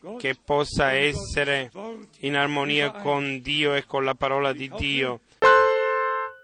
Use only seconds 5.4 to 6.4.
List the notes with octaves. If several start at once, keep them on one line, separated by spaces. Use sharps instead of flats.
A4 C5 C6 F#6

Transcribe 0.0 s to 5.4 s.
che possa essere in armonia con Dio e con la parola di Dio.